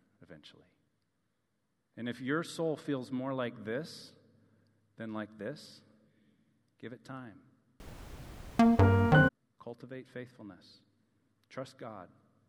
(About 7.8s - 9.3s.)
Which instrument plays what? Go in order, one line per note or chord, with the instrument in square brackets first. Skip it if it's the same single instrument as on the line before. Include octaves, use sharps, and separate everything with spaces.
[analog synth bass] A#3
[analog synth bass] G2 [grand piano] A#3 A#4
[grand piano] F#1 C4 F#6 [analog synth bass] D#3